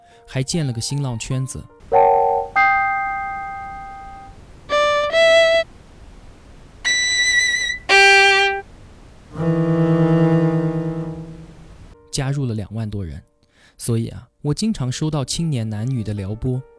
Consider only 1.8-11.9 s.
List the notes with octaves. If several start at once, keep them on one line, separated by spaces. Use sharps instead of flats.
A#4 C#5 F#5 G5 A5
G5 D#6 G6 C7
D5
E5
B6
G4
D#3 E3